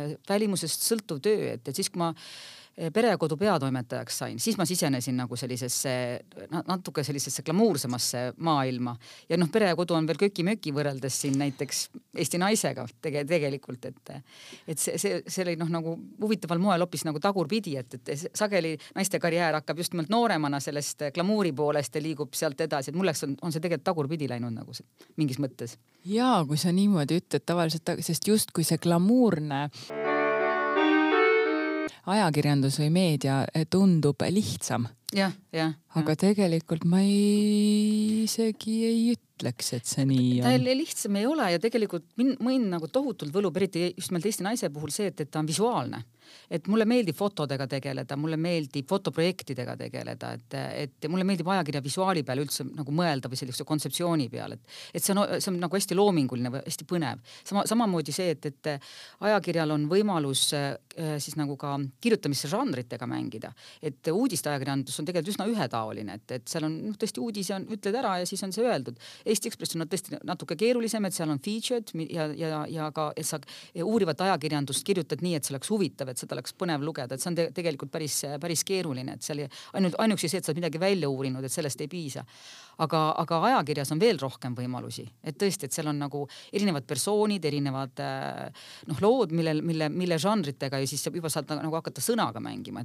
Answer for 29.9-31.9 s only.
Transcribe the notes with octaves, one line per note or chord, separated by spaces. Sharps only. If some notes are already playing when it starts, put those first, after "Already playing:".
Already playing: D2 D3 A3
D4 F#4
D4 F#4
D#4 G4
F#4 A4
D#4 G4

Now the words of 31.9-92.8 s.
ajakirjandus või meedia tundub lihtsam lihtsam. jah, jah. aga tegelikult ma ei, isegi ei ütleks, et see nii on. ta lihtsam ei ole ja tegelikult mind, mind nagu tohutult võlub, eriti just nimelt Eesti naise puhul see, et, et ta on visuaalne et mulle meeldib fotodega tegeleda, mulle meeldib fotoprojektidega tegeleda, et, et mulle meeldib ajakirja visuaali peale üldse nagu mõelda või sellise kontseptsiooni peale, et. et see on, see on nagu hästi loominguline või hästi põnev. sama, samamoodi see, et, et ajakirjal on võimalus siis nagu ka kirjutamise žanritega mängida. et uudisteajakirjandus on tegelikult üsna ühetaoline, et, et seal on noh, tõesti uudis on, ütled ära ja siis on see öeldud. Eesti Ekspress on tõesti natuke keerulisem, et seal on featured ja, ja, ja ka, et sa uurivat ajakirjandust kirjutad nii, et see oleks huvitav, et seda oleks põnev lugeda, et see on te tegelikult päris, päris keeruline, et seal ainult, ainuüksi see, et sa oled midagi välja uurinud, et sellest ei piisa. aga, aga ajakirjas on veel rohkem võimalusi, et tõesti, et seal on nagu erinevad persoonid, erinevad noh, lood, millel, mille, mille žanritega ja siis sa juba saad nagu hakata sõnaga mängima,